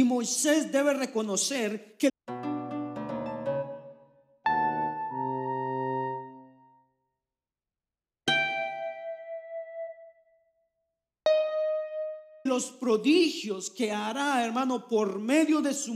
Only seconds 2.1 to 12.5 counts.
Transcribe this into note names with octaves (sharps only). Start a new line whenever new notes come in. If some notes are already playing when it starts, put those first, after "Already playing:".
B2
D4
D4
D2
D#2
A5
C#3
D#2 B2 F#5 A5
C3 A#5
E5 G5
D#5